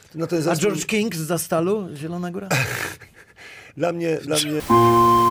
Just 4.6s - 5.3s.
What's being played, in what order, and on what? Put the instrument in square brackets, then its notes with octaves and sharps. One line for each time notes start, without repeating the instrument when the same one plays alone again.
[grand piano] A#2 [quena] C6